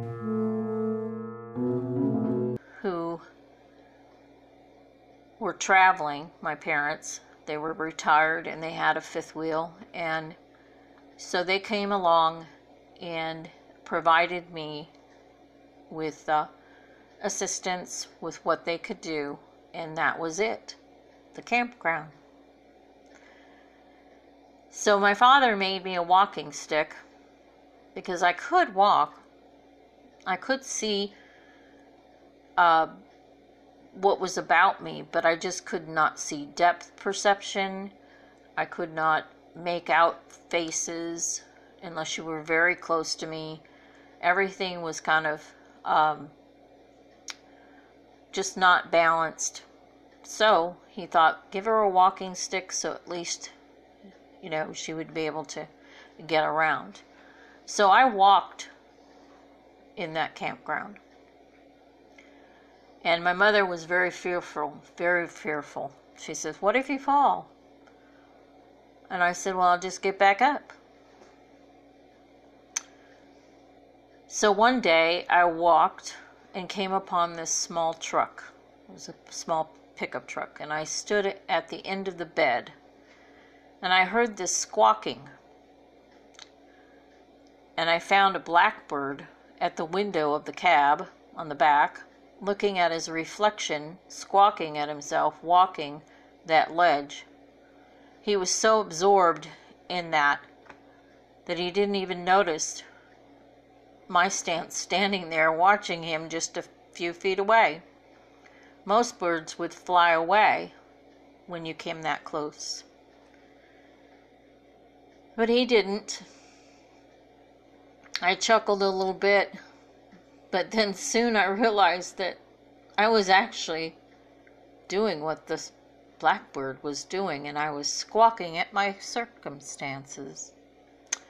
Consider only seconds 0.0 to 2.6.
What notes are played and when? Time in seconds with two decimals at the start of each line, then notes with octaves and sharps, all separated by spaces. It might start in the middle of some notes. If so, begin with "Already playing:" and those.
Already playing: A#2
0.20 A3
0.66 A3
1.55 B2 B3
1.68 C3
1.78 B2
1.96 C#3
2.00 C3 A3
2.14 A#2
2.24 B2
2.35 A3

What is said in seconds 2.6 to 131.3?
who were traveling, my parents. They were retired and they had a fifth wheel. And so they came along and provided me with uh, assistance with what they could do. And that was it the campground. So my father made me a walking stick because I could walk. I could see uh, what was about me, but I just could not see depth perception. I could not make out faces unless you were very close to me. Everything was kind of um, just not balanced. So he thought, give her a walking stick so at least, you know, she would be able to get around. So I walked in that campground. And my mother was very fearful, very fearful. She says, What if you fall? And I said, Well, I'll just get back up. So one day I walked and came upon this small truck. It was a small pickup truck. And I stood at the end of the bed. And I heard this squawking and I found a blackbird at the window of the cab on the back, looking at his reflection, squawking at himself, walking that ledge. He was so absorbed in that that he didn't even notice my stance standing there watching him just a few feet away. Most birds would fly away when you came that close. But he didn't. I chuckled a little bit, but then soon I realized that I was actually doing what this blackbird was doing, and I was squawking at my circumstances.